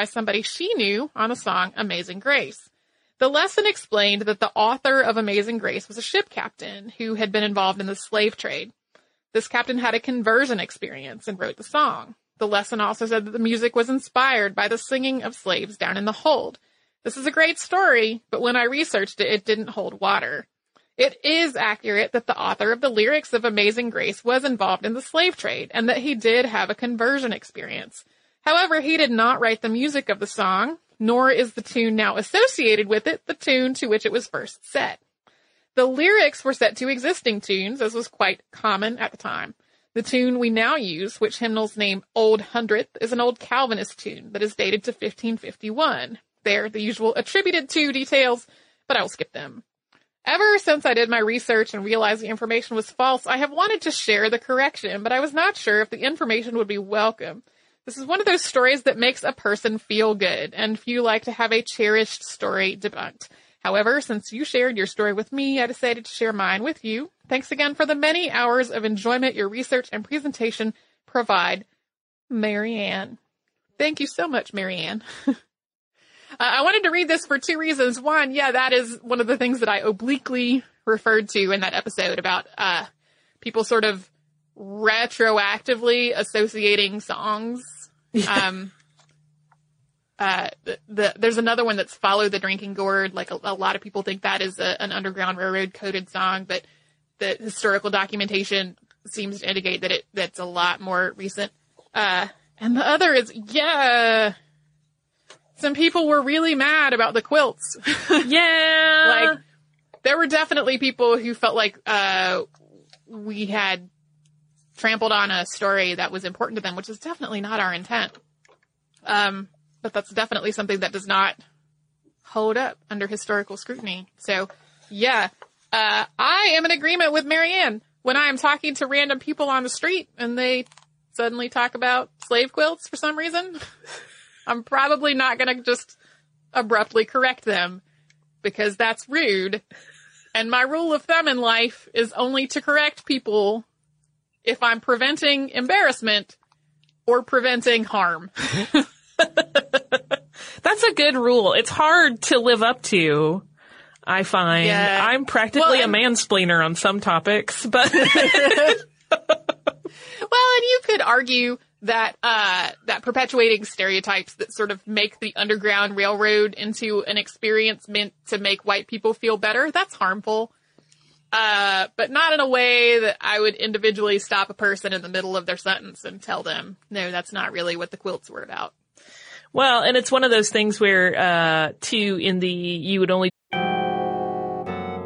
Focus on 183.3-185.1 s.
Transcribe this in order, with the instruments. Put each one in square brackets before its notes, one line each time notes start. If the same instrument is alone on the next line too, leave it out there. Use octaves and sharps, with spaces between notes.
[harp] C2 F3 G#3 [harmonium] G#2 F#4 [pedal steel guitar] G5
[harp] F#2 A#3 A4 [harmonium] F#5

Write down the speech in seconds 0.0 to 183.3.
somebody she knew on the song Amazing Grace. The lesson explained that the author of Amazing Grace was a ship captain who had been involved in the slave trade. This captain had a conversion experience and wrote the song. The lesson also said that the music was inspired by the singing of slaves down in the hold. This is a great story, but when I researched it, it didn't hold water. It is accurate that the author of the lyrics of Amazing Grace was involved in the slave trade and that he did have a conversion experience. However, he did not write the music of the song, nor is the tune now associated with it the tune to which it was first set. The lyrics were set to existing tunes, as was quite common at the time. The tune we now use, which hymnals name Old Hundredth, is an old Calvinist tune that is dated to 1551. There, the usual attributed to details, but I will skip them. Ever since I did my research and realized the information was false, I have wanted to share the correction, but I was not sure if the information would be welcome. This is one of those stories that makes a person feel good, and few like to have a cherished story debunked. However, since you shared your story with me, I decided to share mine with you. Thanks again for the many hours of enjoyment your research and presentation provide. Marianne. Thank you so much, Marianne. uh, I wanted to read this for two reasons. One, yeah, that is one of the things that I obliquely referred to in that episode about, uh, people sort of retroactively associating songs. Um, uh, the, the, there's another one that's follow the drinking gourd. Like a, a lot of people think that is a, an underground railroad coded song, but the historical documentation seems to indicate that it that's a lot more recent. Uh, and the other is yeah. Some people were really mad about the quilts. yeah. like there were definitely people who felt like uh we had trampled on a story that was important to them, which is definitely not our intent. Um, but that's definitely something that does not hold up under historical scrutiny. So, yeah, uh, I am in agreement with Marianne. when I'm talking to random people on the street and they suddenly talk about slave quilts for some reason, I'm probably not going to just abruptly correct them because that's rude. And my rule of thumb in life is only to correct people if I'm preventing embarrassment or preventing harm. A good rule. It's hard to live up to. I find Yeah. I'm practically Well, a mansplainer on some topics, but Well, and you could argue that uh, that perpetuating stereotypes that sort of make the Underground Railroad into an experience meant to make white people feel better, that's harmful. Uh, but not in a way that I would individually stop a person in the middle of their sentence and tell them, no, that's not really what the quilts were about. Well, and it's one of those things where, uh, to, in the, you would only